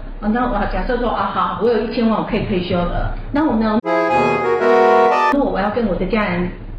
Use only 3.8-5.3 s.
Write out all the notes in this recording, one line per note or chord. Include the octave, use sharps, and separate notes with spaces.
F3 E4 G#4
D#2 B2 G#4 G#5
F#4 A#4
G#3 B3 F#4 A#4 E5
D5 D#5 A5